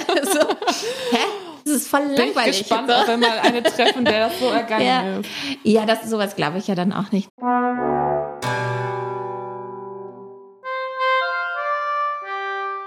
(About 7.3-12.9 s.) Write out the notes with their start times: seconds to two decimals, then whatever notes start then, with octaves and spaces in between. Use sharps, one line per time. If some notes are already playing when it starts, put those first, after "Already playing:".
7.40 B3
7.76 D2
8.42 B2 G3 B4 G#5
10.65 C5
10.99 C5
11.21 F5
11.56 D5
12.25 G4